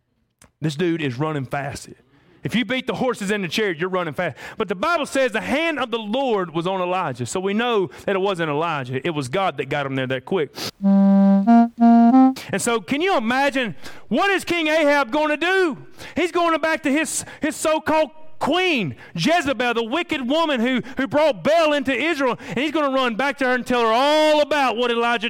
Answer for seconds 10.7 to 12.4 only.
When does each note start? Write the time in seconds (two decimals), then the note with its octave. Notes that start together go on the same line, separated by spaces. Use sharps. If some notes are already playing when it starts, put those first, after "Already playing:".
10.82 G3
11.47 A#3
11.80 A#3
12.12 C4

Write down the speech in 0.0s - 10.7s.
This dude is running fast. If you beat the horses in the chariot, you're running fast. But the Bible says the hand of the Lord was on Elijah. So we know that it wasn't Elijah. It was God that got him there that quick.